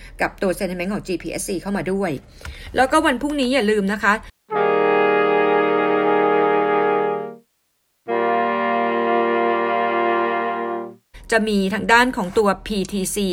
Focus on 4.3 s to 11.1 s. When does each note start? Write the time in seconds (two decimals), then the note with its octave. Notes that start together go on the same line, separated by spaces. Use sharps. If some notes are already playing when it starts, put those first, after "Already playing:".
4.52 D#3 G3 A#3 D#4 G#4
8.06 A#2 G3 A#3 F4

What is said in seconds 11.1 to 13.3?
จะมีทางด้านของตัว PTC